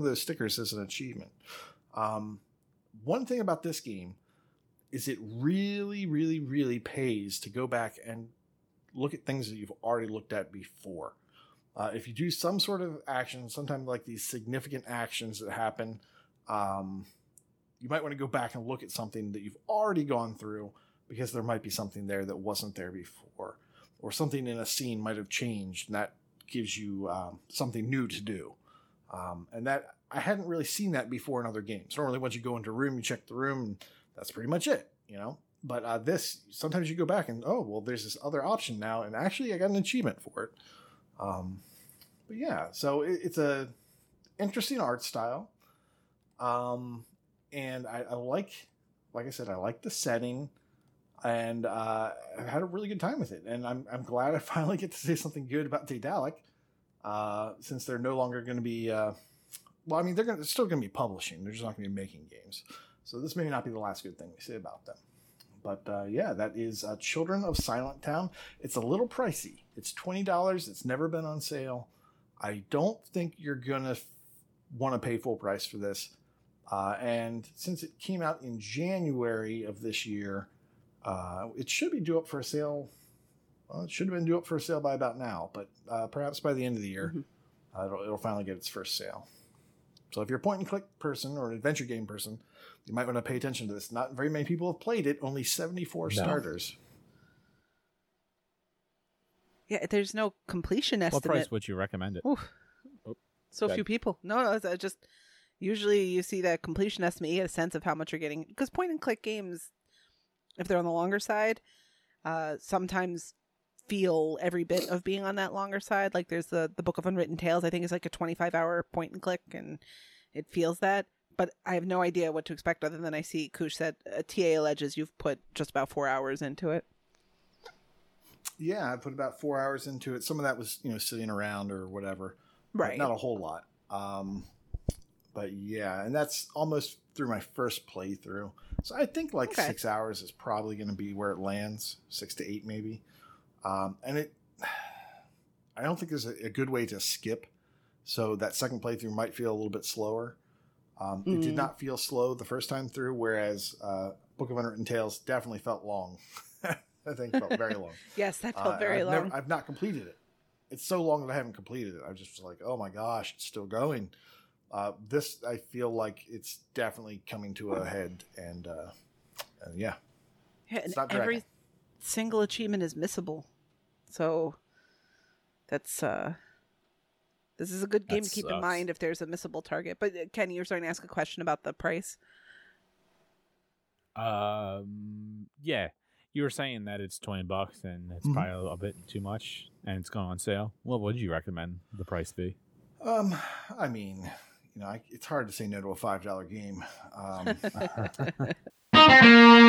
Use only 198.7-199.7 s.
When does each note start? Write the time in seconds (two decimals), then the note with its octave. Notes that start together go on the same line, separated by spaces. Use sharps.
198.95 D#4
199.09 C4
199.22 A#3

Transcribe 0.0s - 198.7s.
of those stickers is an achievement. Um, one thing about this game is it really, really, really pays to go back and look at things that you've already looked at before. Uh, if you do some sort of action, sometimes like these significant actions that happen, um, you might want to go back and look at something that you've already gone through because there might be something there that wasn't there before, or something in a scene might have changed, and that gives you um, something new to do. Um, and that I hadn't really seen that before in other games. Normally, once you go into a room, you check the room, and that's pretty much it, you know. But uh, this, sometimes you go back and oh, well, there's this other option now, and actually, I got an achievement for it. Um, but yeah, so it, it's a interesting art style, um, and I, I like, like I said, I like the setting, and uh, I've had a really good time with it, and I'm I'm glad I finally get to say something good about Daedalic, uh, since they're no longer going to be. Uh, well, I mean, they're, gonna, they're still going to be publishing. They're just not going to be making games. So this may not be the last good thing we say about them. But uh, yeah, that is uh, Children of Silentown. It's a little pricey. It's twenty dollars. It's never been on sale. I don't think you're gonna f- want to pay full price for this. Uh, and since it came out in January of this year, uh, it should be due up for a sale. Well, it should have been due up for a sale by about now, but uh, perhaps by the end of the year, uh, it'll, it'll finally get its first sale. So if you're a point and click person or an adventure game person, you might want to pay attention to this. Not very many people have played it. Only 74 starters. Yeah, there's no completion What estimate. What price would you recommend it? Oof. Oh, so Good. few people. No, no, it's just usually you see that completion estimate, you get a sense of how much you're getting. Because point and click games, if they're on the longer side, uh, sometimes feel every bit of being on that longer side. Like there's the the Book of Unwritten Tales. I think is like a 25 hour point and click, and it feels that. But I have no idea what to expect other than I see Koosh said uh, TA alleges you've put just about four hours into it. Yeah, I put about four hours into it. Some of that was, you know, sitting around or whatever. Right. Not a whole lot. Um, but yeah, and that's almost through my first playthrough. So I think like Okay. six hours is probably going to be where it lands, six to eight maybe. Um, and it, I don't think there's a, a good way to skip. So that second playthrough might feel a little bit slower. Um, It did not feel slow the first time through, whereas uh, Book of Unwritten Tales definitely felt long. I think felt very long. Yes, that felt Uh, very I've long. Never, I've not completed it. It's so long that I haven't completed it. I'm just was like, oh my gosh, it's still going. Uh, this I feel like it's definitely coming to a head, and uh, uh, yeah, Yeah, and not every single achievement is missable. So that's uh this is a good game That to keep in mind if there's a missable target. But uh, Kenny, you're starting to ask a question about the price. Um, yeah, you were saying that it's twenty bucks and it's Mhm. probably a little bit too much, and it's going on sale. Well, what would you recommend the price be? Um, I mean, you know, I, it's hard to say no to a five dollar game. Um,